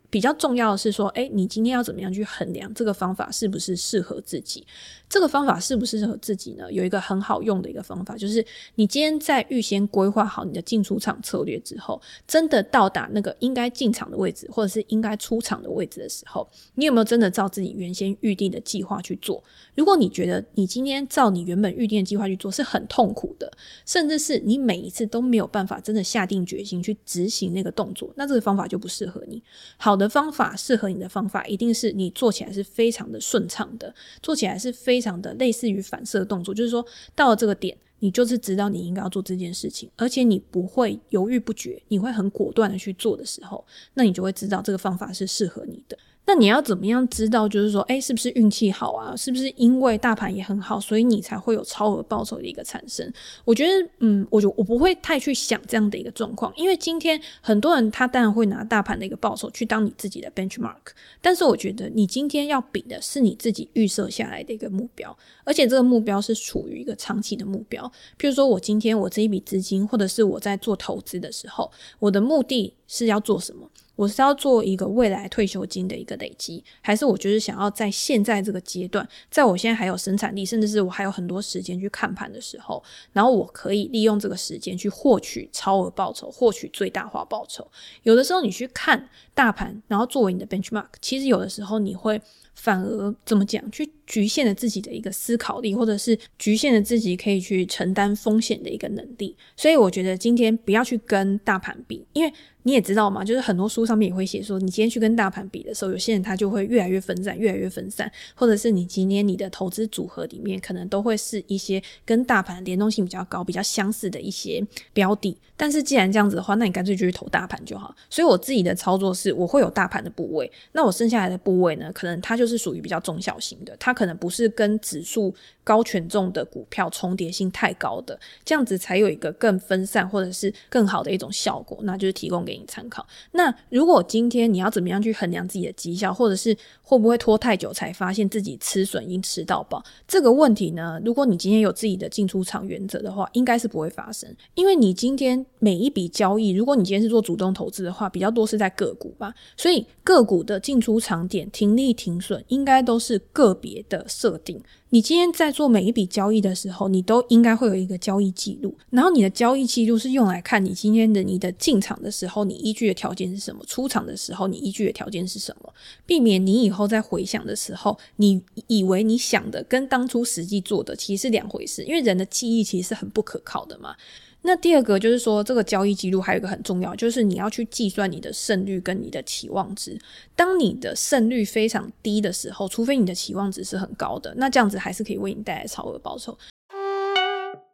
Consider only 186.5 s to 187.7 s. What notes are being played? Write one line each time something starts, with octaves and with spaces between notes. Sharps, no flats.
G4
F#5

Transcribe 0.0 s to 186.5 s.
比较重要的是说，诶，你今天要怎么样去衡量这个方法是不是适合自己？这个方法适不适合自己呢？有一个很好用的一个方法，就是你今天在预先规划好你的进出场策略之后，真的到达那个应该进场的位置，或者是应该出场的位置的时候，你有没有真的照自己原先预定的计划去做？如果你觉得你今天照你原本预定的计划去做是很痛苦的，甚至是你每一次都没有办法真的下定决心去执行那个动作，那这个方法就不适合你。好的方法，适合你的方法，一定是你做起来是非常的顺畅的，做起来是非。常的类似于反射动作，就是说到了这个点，你就是知道你应该要做这件事情，而且你不会犹豫不决，你会很果断的去做的时候，那你就会知道这个方法是适合你的。那你要怎么样知道？就是说，诶，是不是运气好啊？是不是因为大盘也很好，所以你才会有超额报酬的一个产生？我觉得，嗯，我就我不会太去想这样的一个状况，因为今天很多人他当然会拿大盘的一个报酬去当你自己的 benchmark，但是我觉得你今天要比的是你自己预设下来的一个目标，而且这个目标是处于一个长期的目标。譬如说我今天我这一笔资金，或者是我在做投资的时候，我的目的是要做什么？我是要做一个未来退休金的一个累积，还是我就是想要在现在这个阶段，在我现在还有生产力，甚至是我还有很多时间去看盘的时候，然后我可以利用这个时间去获取超额报酬，获取最大化报酬。有的时候你去看大盘，然后作为你的 benchmark，其实有的时候你会。反而怎么讲，去局限了自己的一个思考力，或者是局限了自己可以去承担风险的一个能力。所以我觉得今天不要去跟大盘比，因为你也知道嘛，就是很多书上面也会写说，你今天去跟大盘比的时候，有些人他就会越来越分散，越来越分散，或者是你今天你的投资组合里面可能都会是一些跟大盘联动性比较高、比较相似的一些标的。但是既然这样子的话，那你干脆就去投大盘就好。所以我自己的操作是，我会有大盘的部位，那我剩下来的部位呢，可能它就。是属于比较中小型的，它它可能不是跟指数高权重的股票重叠性太高的，这样子才有一个更分散或者是更好的一种效果，那就是提供给你参考。那如果今天你要怎么样去衡量自己的绩效，或者是会不会拖太久才发现自己吃损已经吃到饱这个问题呢？如果你今天有自己的进出场原则的话，应该是不会发生，因为你今天每一笔交易，如果你今天是做主动投资的话，比较多是在个股吧，所以个股的进出场点、停利停损，应该都是个别的设定。你今天在做每一笔交易的时候，你都应该会有一个交易记录，然后你的交易记录是用来看你今天的你的进场的时候，你依据的条件是什么；出场的时候，你依据的条件是什么，避免你以后在回想的时候，你以为你想的跟当初实际做的其实是两回事，因为人的记忆其实是很不可靠的嘛。那第二个就是说，这个交易记录还有一个很重要，就是你要去计算你的胜率跟你的期望值。当你的胜率非常低的时候，除非你的期望值是很高的，那这样子还是可以为你带来超额报酬。